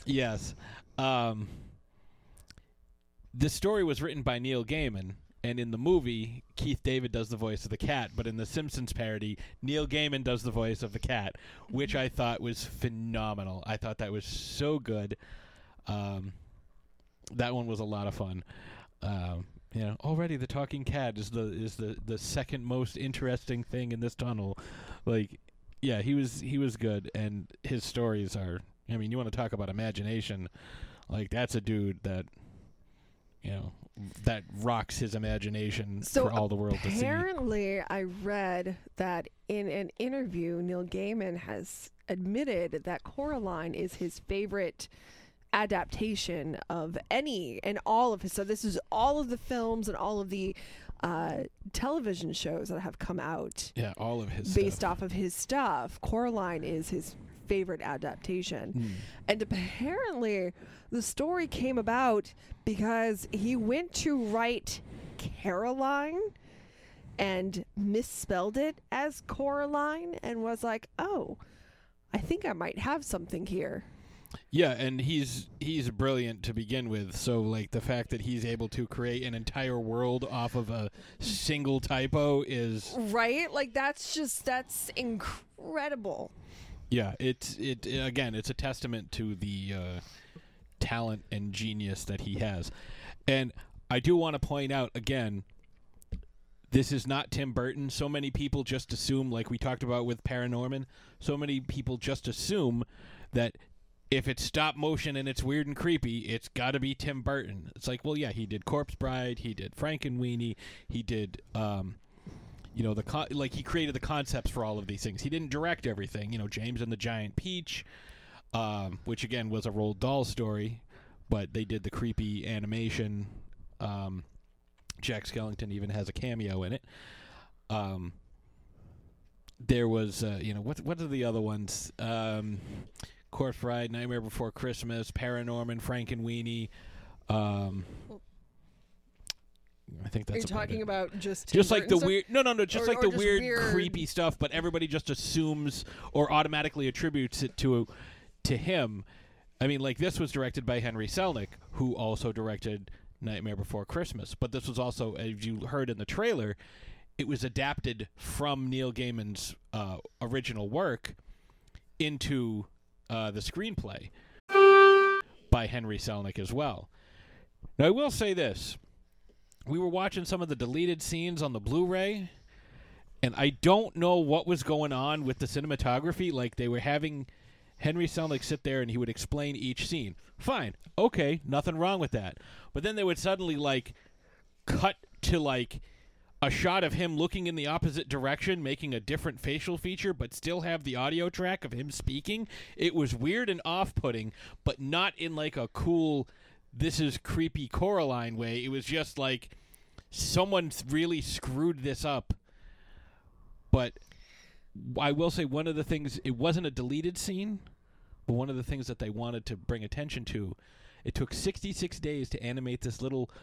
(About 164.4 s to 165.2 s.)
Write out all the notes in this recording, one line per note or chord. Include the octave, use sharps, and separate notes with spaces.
G4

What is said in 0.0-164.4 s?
Yes. Um, the story was written by Neil Gaiman, and in the movie, Keith David does the voice of the cat, but in the Simpsons parody, Neil Gaiman does the voice of the cat, which I thought was phenomenal. I thought that was so good. Um, that one was a lot of fun. Um, you know, already the talking cat is the is the, the second most interesting thing in this tunnel. Like, yeah, he was he was good, and his stories are. I mean, you want to talk about imagination? Like that's a dude that, you know, that rocks his imagination So for all the world to see. apparently, I read that in an interview, Neil Gaiman has admitted that Coraline is his favorite adaptation of any and all of his. So this is all of the films and all of the uh, television shows that have come out Yeah, all of his based stuff. off of his stuff. Coraline is his favorite adaptation. Hmm. And apparently, the story came about because he went to write Caroline and misspelled it as Coraline and was like, oh, I think I might have something here. Yeah, and he's he's brilliant to begin with. So like the fact that he's able to create an entire world off of a single typo is Right? Like, that's just, that's incredible. Yeah, it's it again, it's a testament to the uh, talent and genius that he has. And I do want to point out again this is not Tim Burton. So many people just assume like we talked about with Paranorman, so many people just assume that if it's stop motion and it's weird and creepy, it's got to be Tim Burton. It's like, well, yeah, he did Corpse Bride, he did Frankenweenie, he did, um, you know, the con- like he created the concepts for all of these things. He didn't direct everything. You know, James and the Giant Peach, um, which again was a Roald Dahl story, but they did the creepy animation. Um, Jack Skellington even has a cameo in it. Um, there was, uh, you know, what what are the other ones? Um, Corpse Bride, Nightmare Before Christmas, Paranorman, Frankenweenie. Um, I think that's Are you talking about just just like the stuff? weird no no no just Or- like or the weird, weird- creepy stuff but everybody just assumes or automatically attributes it to to him. I mean like this was directed by henry selick who also directed nightmare before christmas but this was also as you heard in the trailer it was adapted from neil gaiman's uh, original work into uh, the screenplay